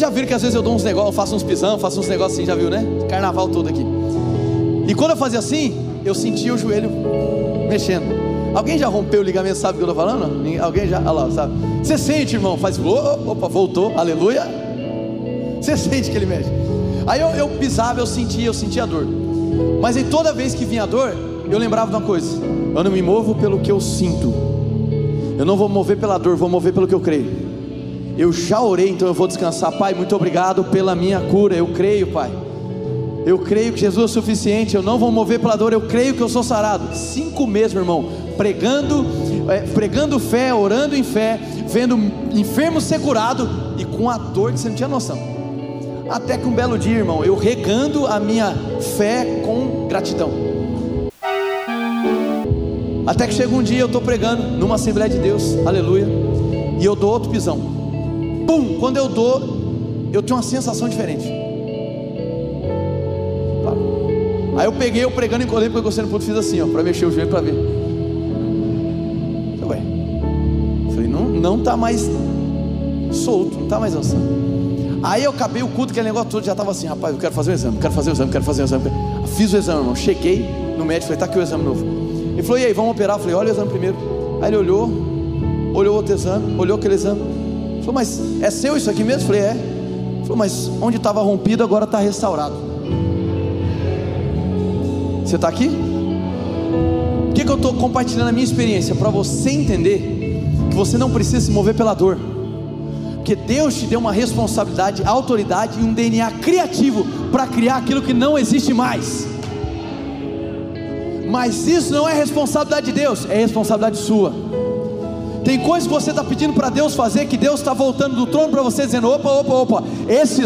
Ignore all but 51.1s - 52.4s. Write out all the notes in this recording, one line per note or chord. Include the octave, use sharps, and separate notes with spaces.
G4 E5 F#5 A#5 D#6
A#3 G5 G#5 D6
A3 D4 F#4